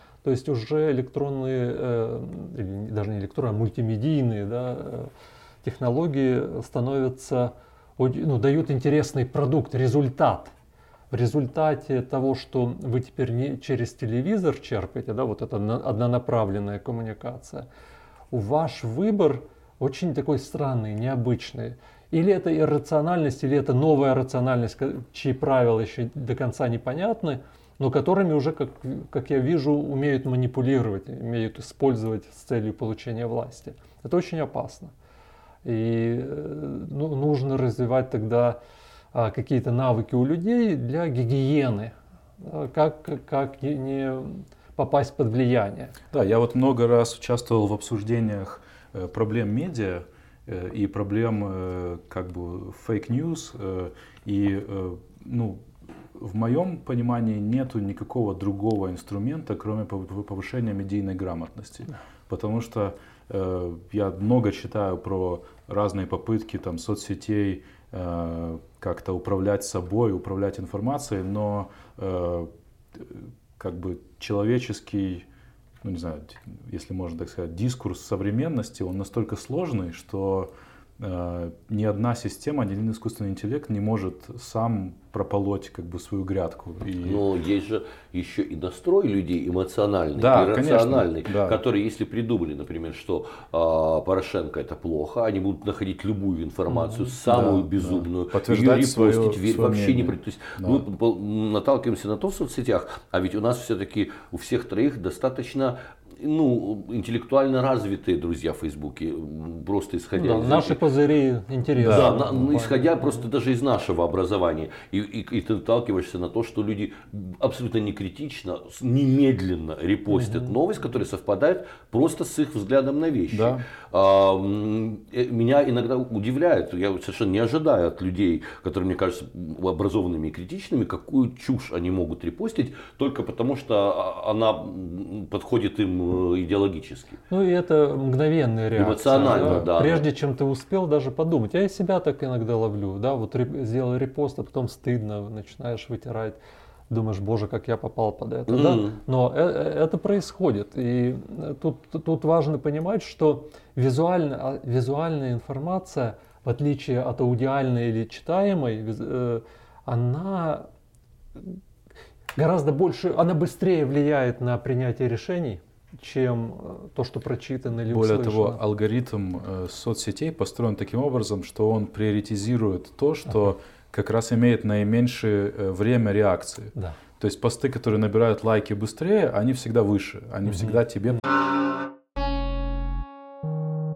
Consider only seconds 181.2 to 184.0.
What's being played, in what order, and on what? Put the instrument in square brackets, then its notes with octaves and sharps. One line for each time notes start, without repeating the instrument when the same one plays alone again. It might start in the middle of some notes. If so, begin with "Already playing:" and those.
[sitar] F#2 C3
[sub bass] F1 [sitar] C#4
[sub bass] D#3